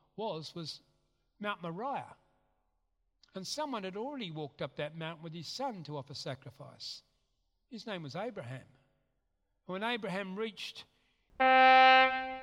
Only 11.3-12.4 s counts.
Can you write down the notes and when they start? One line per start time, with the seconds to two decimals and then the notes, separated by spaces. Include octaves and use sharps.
11.41 C4